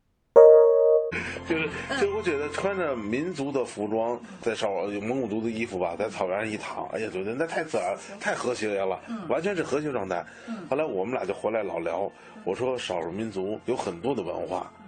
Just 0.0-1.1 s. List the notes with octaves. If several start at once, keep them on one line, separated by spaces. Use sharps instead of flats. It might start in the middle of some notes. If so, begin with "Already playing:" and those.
A#4 C#5 D#5